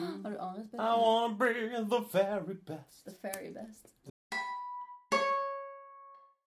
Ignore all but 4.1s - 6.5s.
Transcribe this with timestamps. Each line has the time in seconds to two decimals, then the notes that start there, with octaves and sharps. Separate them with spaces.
4.32 B5
5.12 C#5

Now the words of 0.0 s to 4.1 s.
Har du andre spørsmål? I wanna be the very best. The very best.